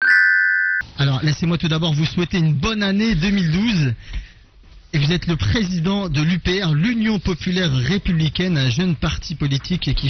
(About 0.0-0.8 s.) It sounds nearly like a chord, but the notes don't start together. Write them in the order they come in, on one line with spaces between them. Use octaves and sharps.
G6 F#6 A6 B6